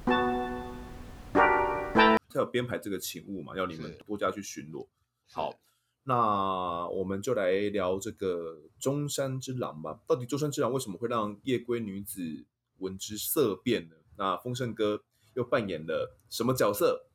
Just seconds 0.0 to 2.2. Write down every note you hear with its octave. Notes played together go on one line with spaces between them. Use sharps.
B3 F#4 A5
D4 F#4 G4 A#4
A3 E4 B4 G5 A5 A#5